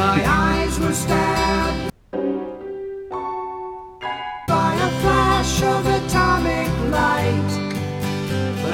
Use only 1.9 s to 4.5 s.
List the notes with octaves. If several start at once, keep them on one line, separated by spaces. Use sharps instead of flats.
G3 C#4 D#4 F#4 C5
G4
F#4 A5 C#6
F#5 G#5 B5 G#6 C7 F7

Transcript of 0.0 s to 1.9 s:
my eyes were stabbed